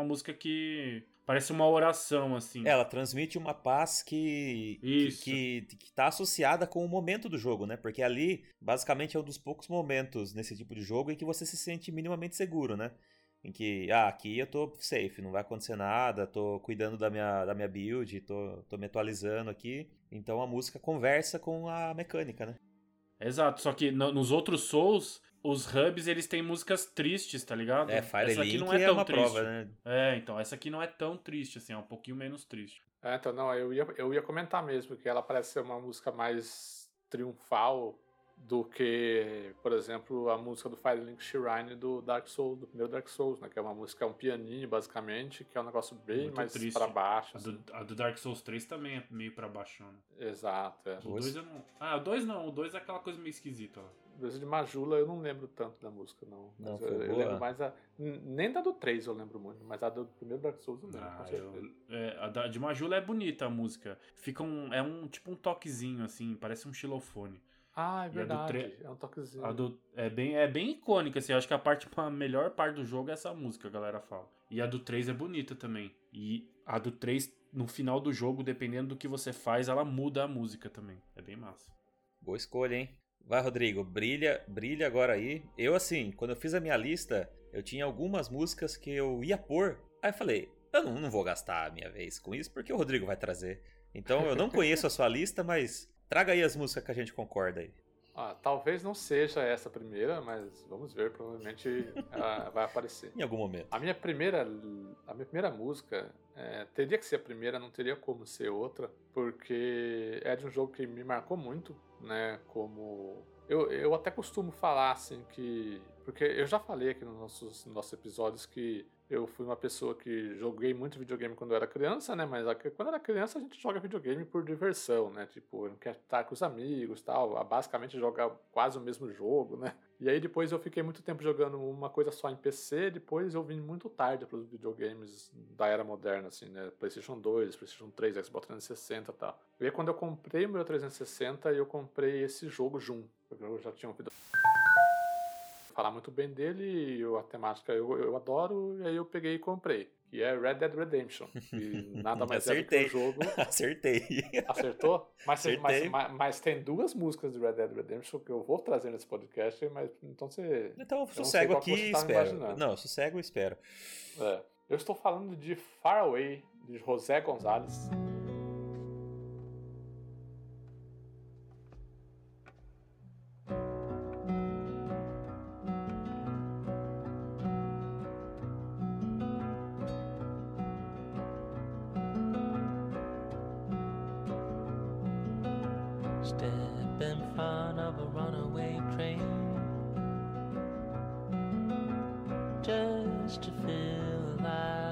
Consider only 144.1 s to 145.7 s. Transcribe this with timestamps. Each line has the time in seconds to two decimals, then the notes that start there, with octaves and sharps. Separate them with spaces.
144.34 G6
144.45 A5
144.55 G6
144.66 F#6
144.77 F5